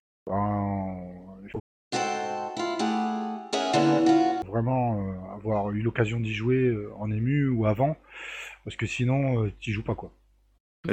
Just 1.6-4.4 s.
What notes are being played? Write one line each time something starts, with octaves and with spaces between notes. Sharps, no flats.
G#2 F#4 A4 C5 G5 A5
E4 F4
A3 G4 G#4 F#5
C#4 D#4 G#4 A#4 E5 F#5
D3 E3 A#3 B3 C#4 D4
F4 F#4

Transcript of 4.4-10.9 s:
vraiment euh, avoir eu l'occasion d'y jouer euh, en ému ou avant, parce que sinon, euh, tu joues pas quoi. Bah,